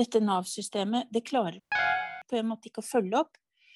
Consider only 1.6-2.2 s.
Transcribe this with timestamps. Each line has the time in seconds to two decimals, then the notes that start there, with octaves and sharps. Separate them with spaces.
1.72 G#5
1.75 F#5
1.79 F5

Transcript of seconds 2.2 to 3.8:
på en måte ikke å følge opp.